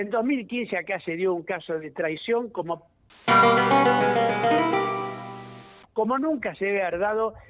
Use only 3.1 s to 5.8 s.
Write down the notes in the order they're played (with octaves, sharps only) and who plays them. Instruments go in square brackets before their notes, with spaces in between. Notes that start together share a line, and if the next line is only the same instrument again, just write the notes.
[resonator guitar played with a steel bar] B2 G3 A#3
A#3
B3
C#4
B3
G#3
A#3
G#3
A#3
D#4
E4
G4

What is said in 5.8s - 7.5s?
como nunca se haber dado